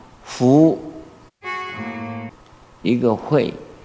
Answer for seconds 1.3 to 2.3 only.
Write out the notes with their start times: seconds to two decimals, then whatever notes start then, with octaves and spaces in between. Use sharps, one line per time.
1.43 F#4 G#4
1.72 A2 A#3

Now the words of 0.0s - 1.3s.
福